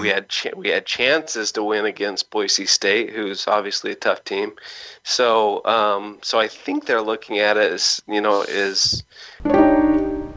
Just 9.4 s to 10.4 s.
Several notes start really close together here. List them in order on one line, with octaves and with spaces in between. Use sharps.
D4 C#5 G4 D#4